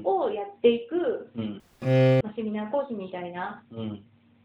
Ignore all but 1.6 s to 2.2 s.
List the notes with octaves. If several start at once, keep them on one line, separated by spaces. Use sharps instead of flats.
C3